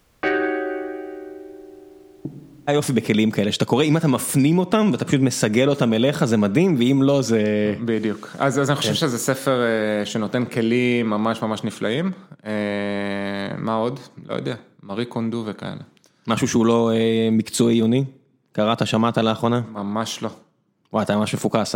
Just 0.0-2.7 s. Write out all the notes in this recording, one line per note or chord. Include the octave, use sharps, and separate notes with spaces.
D#4 F#4 G4 C#5 F#5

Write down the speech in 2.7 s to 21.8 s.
היופי בכלים כאלה שאתה קורא אם אתה מפנים אותם ואתה פשוט מסגל אותם אליך זה מדהים ואם לא זה. בדיוק, אז אני חושב שזה ספר שנותן כלים ממש ממש נפלאים. מה עוד? לא יודע, מארי קונדו וכאלה. משהו שהוא לא מקצועי עיוני? קראת, שמעת לאחרונה? ממש לא. וואי, אתה ממש מפוקס,